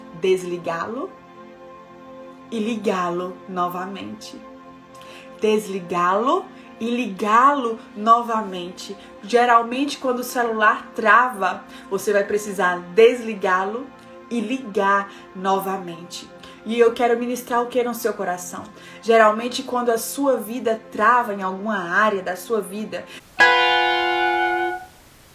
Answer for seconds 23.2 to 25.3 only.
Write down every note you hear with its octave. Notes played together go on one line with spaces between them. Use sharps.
F4 B4 F#5 G#5